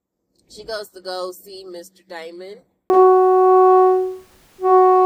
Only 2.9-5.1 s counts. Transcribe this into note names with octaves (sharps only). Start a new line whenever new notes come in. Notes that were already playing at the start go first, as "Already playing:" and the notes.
Already playing: F#4
F#4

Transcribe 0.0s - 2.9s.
she goes to go see Mr. Damon